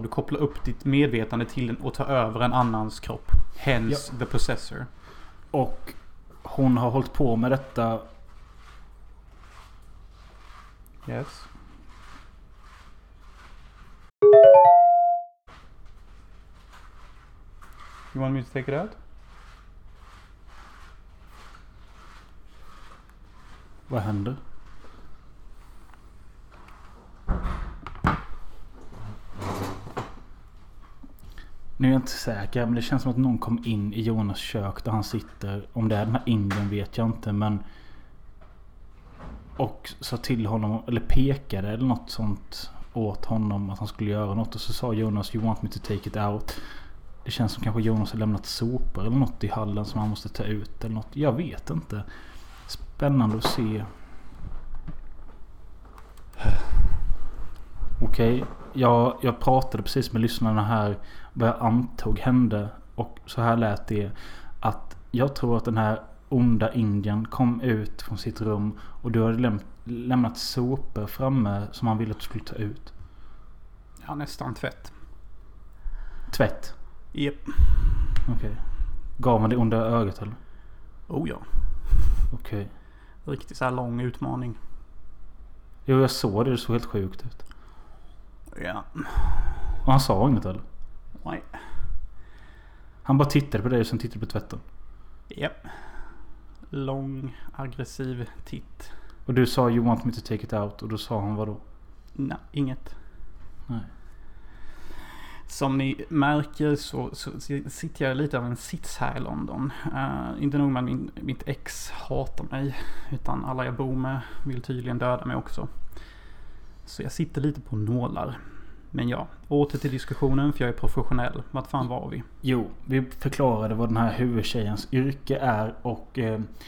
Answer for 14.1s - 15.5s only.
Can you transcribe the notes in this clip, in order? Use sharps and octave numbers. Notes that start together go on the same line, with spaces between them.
G#4
E5
C#5
A5
F5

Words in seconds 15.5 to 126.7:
You want me to take it out? Vad händer? Nu är jag inte säker men det känns som att någon kom in i Jonas kök där han sitter. Om det är den här indien vet jag inte men... Och sa till honom, eller pekade eller något sånt åt honom att han skulle göra något. Och så sa Jonas You want me to take it out. Det känns som kanske Jonas har lämnat sopor eller något i hallen som han måste ta ut eller något. Jag vet inte. Spännande att se. Okej, jag, jag pratade precis med lyssnarna här vad jag antog hände. Och så här lät det. Att jag tror att den här onda indien kom ut från sitt rum och du hade läm lämnat sopor framme som han ville att du skulle ta ut. Ja, nästan tvätt. Tvätt. Japp. Okej. Gav han det onda ögat eller? Oh ja. Okej. Riktigt så här lång utmaning. Jo, jag såg det. Det såg helt sjukt ut. Ja. Och han sa inget eller? Nej. Han bara tittade på dig och sen tittade på tvätten. Japp. Lång, aggressiv titt. Och du sa you want me to take it out. Och då sa han vad då? Nej, inget. Nej. Som ni märker så, så sitter jag lite av en sits här i London. Uh, inte nog med att min, mitt ex hatar mig. Utan alla jag bor med vill tydligen döda mig också. Så jag sitter lite på nålar. Men ja, åter till diskussionen för jag är professionell. Vart fan var vi? Jo, vi förklarade vad den här huvudtjejens yrke är och eh,